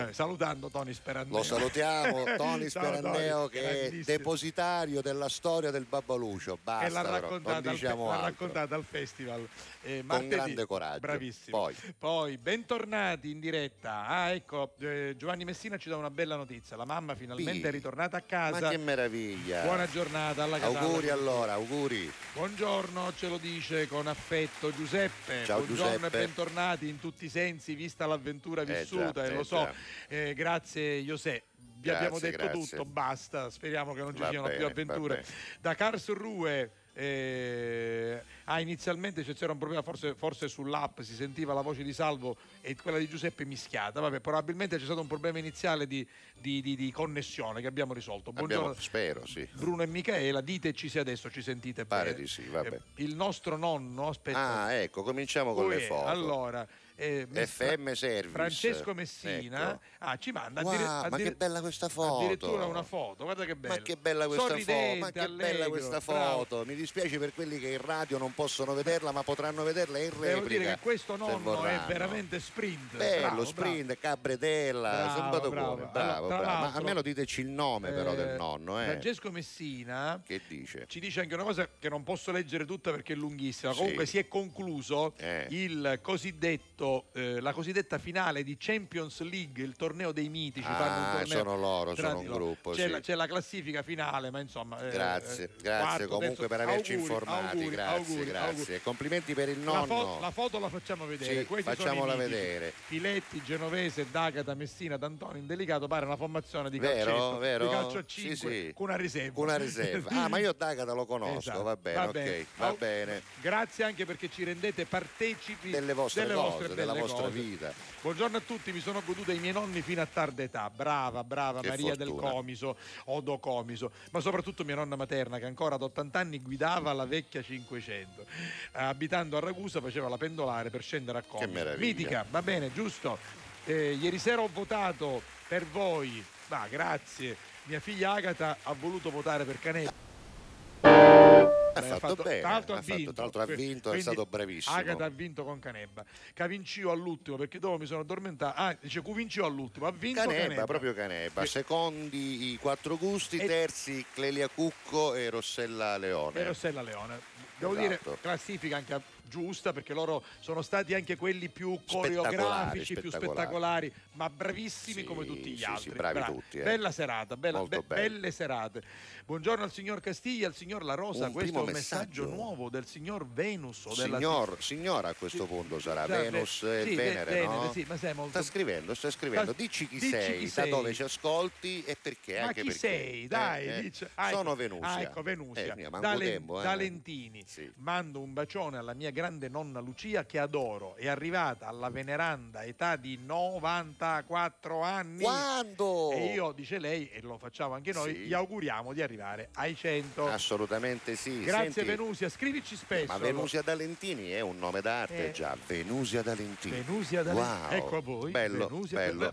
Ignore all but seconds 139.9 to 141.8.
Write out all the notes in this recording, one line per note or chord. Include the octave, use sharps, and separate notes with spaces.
G2 A#2 D#3 G#3 D4 D5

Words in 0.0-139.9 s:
Eh, salutando Tony Sperandeo. Lo salutiamo, Tony Tony, che è depositario della storia del Babbaluccio. Basta, e l'ha però, raccontata, al, diciamo l'ha altro. raccontata al festival eh, martedì. grande coraggio. bravissimo Poi. bentornati in diretta ah ecco eh, Giovanni Messina ci dà una bella notizia la mamma finalmente Sì. è ritornata a Ma casa che meraviglia. buona giornata alla Catalla. Auguri allora, auguri. Buongiorno, ce lo dice con affetto Giuseppe. Ciao, Buongiorno Giuseppe. e bentornati in tutti i sensi, vista l'avventura Eh vissuta, già, e eh lo so. già. Eh, grazie José. Vi abbiamo detto grazie. tutto, basta, speriamo che non ci Va siano più bene, avventure. va bene. Da Karlsruhe Eh, ah, inizialmente c'era un problema, forse, forse sull'app si sentiva la voce di Salvo e quella di Giuseppe mischiata. Vabbè, probabilmente c'è stato un problema iniziale di, di- di- di connessione che abbiamo risolto. Abbiamo- spero, sì. Bruno e Michaela, diteci se adesso ci sentite Pare bene. di sì, vabbè. Eh, il nostro nonno, aspetta. Ah, ecco, cominciamo con le Uè, foto. Allora, eh, FM Service. Francesco Messina Ecco. ah, ci manda Wow, addiri- ma che bella questa foto. Addirittura una foto, guarda che bella. Ma che bella questa foto, Sorridente, ma che allegro, bella questa bravo. foto. Mi dispiace per quelli che in radio non possono vederla, ma potranno vederla in replica. Devo dire che questo nonno è veramente sprint. Bello, bravo, sprint, cabretella, Bravo, simpato bravo. cuore, bravo, Allora, bravo. Ma almeno diteci il nome però Eh, del nonno, eh. Francesco Messina Che dice? ci dice anche una cosa che non posso leggere tutta perché è lunghissima. Sì. Comunque si è concluso Eh. il cosiddetto, eh, la cosiddetta finale di Champions League, il torneo dei mitici. Ah, sono loro, sono un loro. gruppo, C'è, sì. la, c'è la classifica finale, ma insomma. eh, Grazie, eh, grazie quarto, comunque terzo. per averci Auguri, informati, auguri, grazie, auguri, grazie. Complimenti per il La, nonno. fo- la foto la facciamo vedere. Sì, facciamola vedere. Filetti, Genovese, D'Agata, Messina, D'Antoni, Indelicato. Pare una formazione di Vero, calcetto, vero? di calcio a Sì, 5 sì. con una riserva. Una riserva. Ah, ma io D'Agata lo conosco, Esatto. va bene, ok, va bene. Grazie anche perché ci rendete partecipi Delle vostre cose, vostre della vostra cose. vita. Buongiorno a tutti, mi sono goduta i miei nonni fino a tarda età. Brava, brava Che Maria del fortuna. Comiso, Odo Comiso, ma soprattutto mia nonna materna che ancora ad 80 anni guidava la vecchia 500. Eh, abitando a Ragusa faceva la pendolare per scendere a Comiso. meraviglia. Mitica, va bene, giusto. Eh, ieri sera ho votato per voi. Ma grazie. Mia figlia Agata ha voluto votare per Canebba.